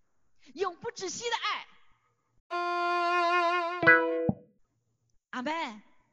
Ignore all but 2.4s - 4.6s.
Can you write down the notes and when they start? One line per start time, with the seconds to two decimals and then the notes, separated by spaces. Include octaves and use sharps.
2.52 F4
3.83 E4 B4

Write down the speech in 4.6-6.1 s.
阿妹，